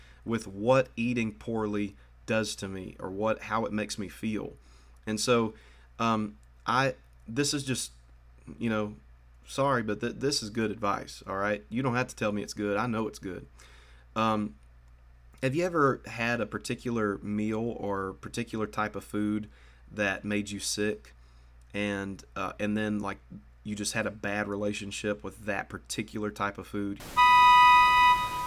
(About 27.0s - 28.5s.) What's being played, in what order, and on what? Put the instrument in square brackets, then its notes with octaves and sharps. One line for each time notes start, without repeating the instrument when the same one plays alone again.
[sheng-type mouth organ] B5 D#6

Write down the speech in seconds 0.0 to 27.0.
with what eating poorly does to me or what how it makes me feel. And so um, I this is just you know sorry, but th- this is good advice. All right, you don't have to tell me it's good. I know it's good. Um, have you ever had a particular meal or particular type of food that made you sick, and uh, and then like you just had a bad relationship with that particular type of food?